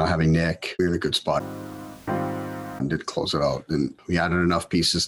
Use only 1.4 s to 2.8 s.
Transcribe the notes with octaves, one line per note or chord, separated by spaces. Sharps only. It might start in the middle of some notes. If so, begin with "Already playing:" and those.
Already playing: G#2 D#3 G3 C4 F4
G#2 D#3 G3 C4 F4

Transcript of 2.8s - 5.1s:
and did close it out. And we added enough pieces